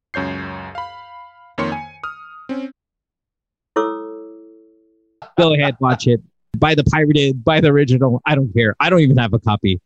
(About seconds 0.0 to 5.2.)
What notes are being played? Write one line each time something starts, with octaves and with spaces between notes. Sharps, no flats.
C#2 F#2 C#5 G6 C7
F5 B5
F2 D#3 A#3 C#5 C6 C#7
G#5
D#6 F6
C4 C#4
E4 A4 C#5 D6 E6